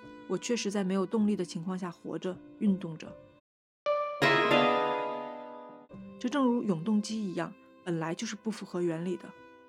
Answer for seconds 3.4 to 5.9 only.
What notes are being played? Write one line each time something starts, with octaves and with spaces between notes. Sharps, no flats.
D5
A#3 E4 F4 G#4 D#5 E5
B3 D4 D#5 F5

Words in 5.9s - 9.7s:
这正如永动机一样，本来就是不符合原理的。